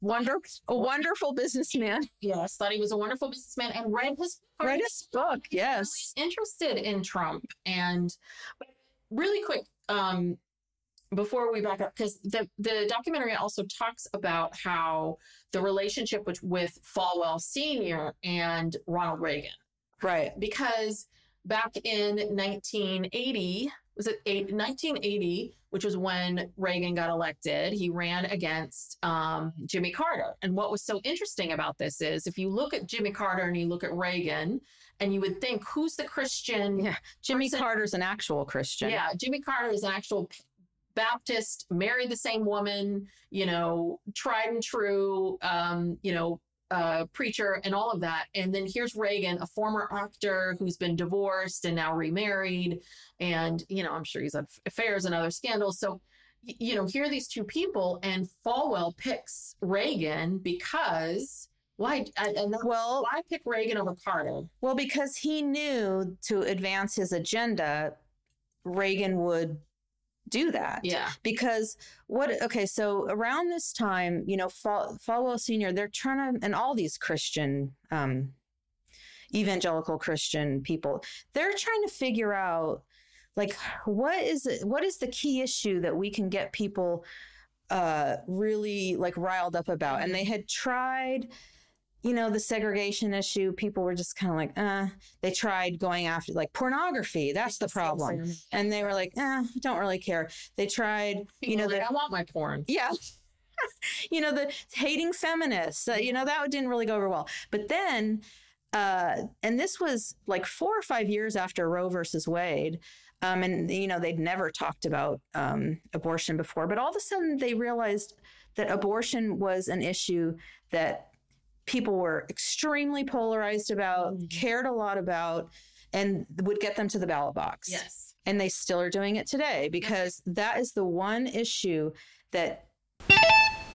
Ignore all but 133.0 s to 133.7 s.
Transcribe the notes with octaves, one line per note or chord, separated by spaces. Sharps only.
G4
A5
E5
A5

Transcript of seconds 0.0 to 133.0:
wonder, a wonderful businessman. Yes. Thought he was a wonderful businessman and read his Read his book, yes. really interested in Trump. And really quick, um, before we back up, because the, the documentary also talks about how the relationship with, with Falwell Sr. and Ronald Reagan, Right. because back in 1980, was it eight, 1980, which was when Reagan got elected, he ran against um, Jimmy Carter. And what was so interesting about this is if you look at Jimmy Carter and you look at Reagan, and you would think, who's the Christian? Yeah. Jimmy Person- Carter's an actual Christian. Yeah, Jimmy Carter is an actual Baptist, married the same woman, you know, tried and true, um, you know, uh, preacher and all of that. And then here's Reagan, a former actor who's been divorced and now remarried. And, you know, I'm sure he's had affairs and other scandals. So, you know, here are these two people, and Falwell picks Reagan because why? And well, why pick Reagan over Carter? Well, because he knew to advance his agenda, Reagan would do that. Yeah. Because what, okay, so around this time, you know, Fal- Falwell Sr., they're trying to, and all these Christian, um, evangelical Christian people, they're trying to figure out like what is it, what is the key issue that we can get people uh really like riled up about and they had tried you know, the segregation issue, people were just kind of like, uh, they tried going after like pornography. That's the problem. And they were like, eh, don't really care. They tried, people you know, like, the, I want my porn. Yeah. you know, the hating feminists, uh, you know, that didn't really go over well. But then, uh, and this was like four or five years after Roe versus Wade. Um, and, you know, they'd never talked about um, abortion before, but all of a sudden they realized that abortion was an issue that people were extremely polarized about, mm-hmm. cared a lot about, and would get them to the ballot box. Yes. And they still are doing it today because that is the one issue that